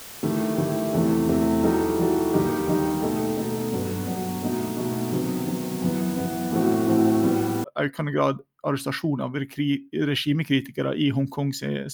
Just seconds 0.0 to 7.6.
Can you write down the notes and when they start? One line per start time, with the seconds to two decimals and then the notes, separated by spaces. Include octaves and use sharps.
0.23 D#3 A3 E4 G4
0.58 D#3 A3 E4 G4
0.93 E2 C3 E3 A3
1.28 E2 C3 E3 A3
1.63 E3 G3 D#4 F#4 A4
1.98 E3 G3 D#4 F#4 A4
2.33 D#2 D#3 G3 D#4 G4
2.67 D#2 D#3 G3 D#4 G4
3.02 B2 A3 D#4 A4
3.37 B2 A3 D#4 A4
3.72 G2 F#3 B3 F#4
4.07 G2 F#3 B3 F#4
4.43 B2 A3 D#4 F#4
4.77 B2 A3 D#4 F#4
5.12 C3 D#3 F#3 B3
5.47 C3 D#3 F#3 B3
5.82 F#2 E3 B3
6.17 F#2 E3 B3
6.51 A2 E3 A3 C4 F#4
6.86 A2 E3 A3 C4 F#4
7.22 A2 G3 B3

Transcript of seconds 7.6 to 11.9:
økende grad arrestasjon av regimekritikere i Hongkongs